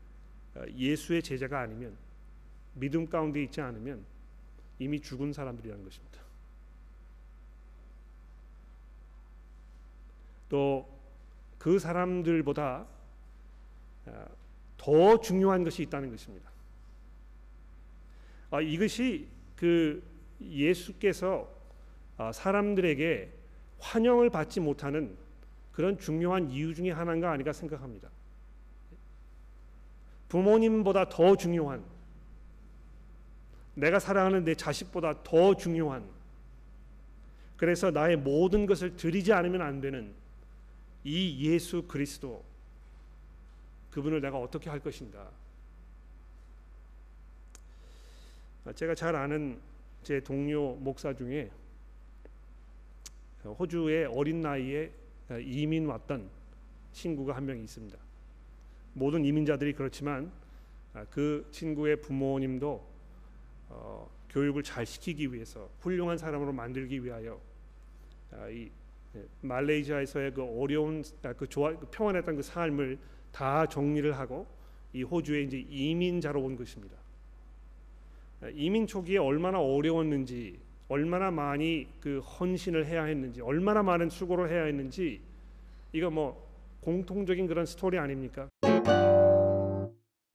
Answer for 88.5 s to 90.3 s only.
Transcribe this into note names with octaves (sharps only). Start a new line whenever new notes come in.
F3 A3 F#4 G#4 C#5
G2 F3 D5 F#5